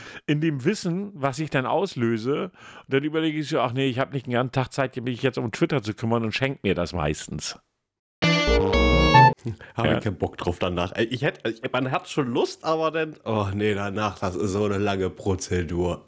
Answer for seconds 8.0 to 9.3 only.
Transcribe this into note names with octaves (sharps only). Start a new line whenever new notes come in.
E3 D4
A#1 G#4 A#4
G2
B1 A#3 D#4 C#5
D#3 C5
C3 A5